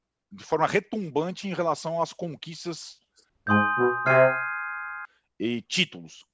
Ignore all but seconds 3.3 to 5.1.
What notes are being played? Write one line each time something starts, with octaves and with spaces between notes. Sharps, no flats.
G#2 G#5 C6 D#6 G6
B2
C3 F6 G#6 C7 D#7